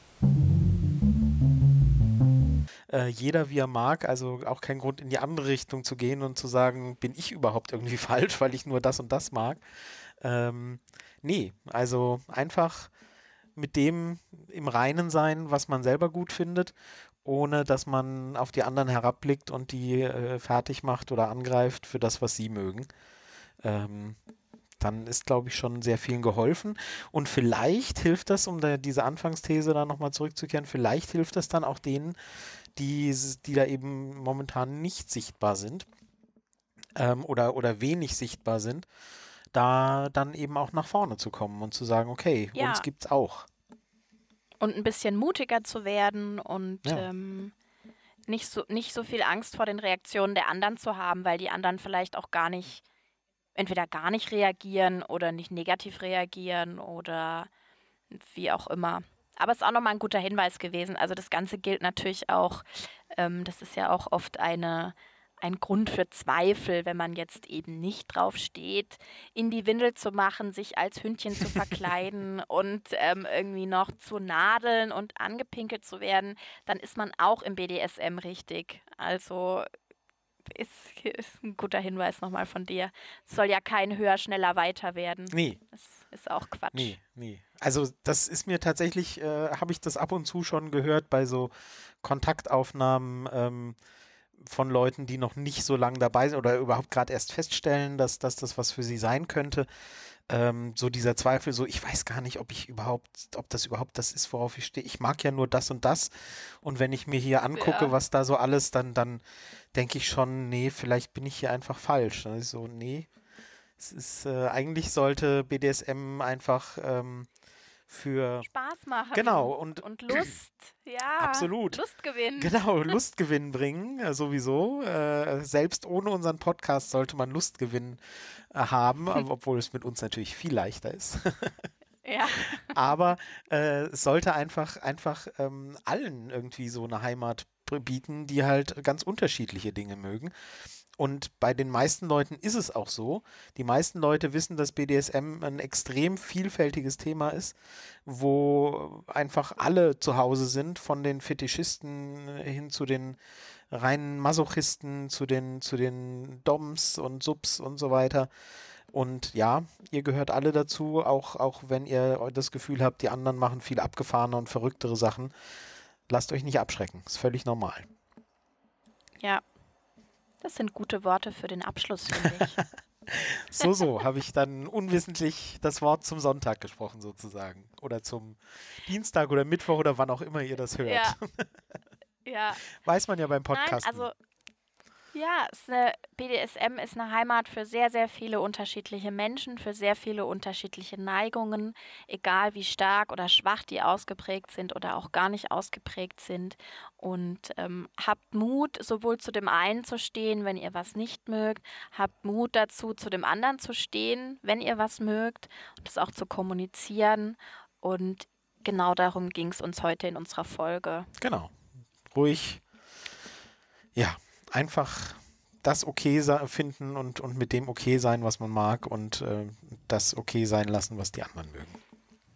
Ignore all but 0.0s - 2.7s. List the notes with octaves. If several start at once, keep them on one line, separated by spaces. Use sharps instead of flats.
C#3 G3
D#3
F#2
E3
G1 F3
D3
D2 G#3
A3
D2
C#3 C4
C#3
A#1
A2
C3 C4
D2